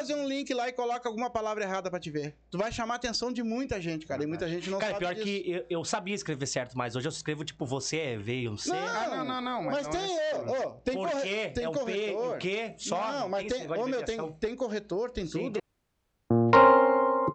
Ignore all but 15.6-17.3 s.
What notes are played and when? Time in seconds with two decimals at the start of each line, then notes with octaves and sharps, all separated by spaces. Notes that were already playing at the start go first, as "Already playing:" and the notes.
16.30 A#2
16.53 C4 C#4 A#4 C6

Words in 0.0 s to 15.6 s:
fazer um link lá e coloca alguma palavra errada pra te ver. Tu vai chamar a atenção de muita gente, cara. E muita gente não Cara, sabe pior disso. que eu, eu sabia escrever certo, mas hoje eu escrevo tipo você é veio, não sei. Ah, não, não, não, mas Mas, não tem, é ô, tem, Por corre- quê? tem É o P, corretor. o quê? Só? Não, Não mas tem ô, meu, tem, tem corretor, tem Sim, tudo.